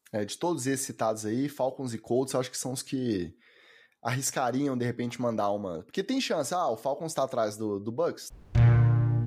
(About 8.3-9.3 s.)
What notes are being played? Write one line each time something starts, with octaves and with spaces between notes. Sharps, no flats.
A#2 D3